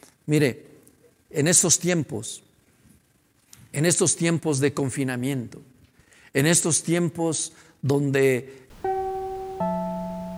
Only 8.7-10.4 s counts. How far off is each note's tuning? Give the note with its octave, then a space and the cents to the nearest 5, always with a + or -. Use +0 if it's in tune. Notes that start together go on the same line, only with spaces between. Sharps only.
F#4 +40 G5 -35
F#3 -40 E5 +0 A5 -10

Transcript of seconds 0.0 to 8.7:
mire, en estos tiempos, en estos tiempos de confinamiento, en estos tiempos donde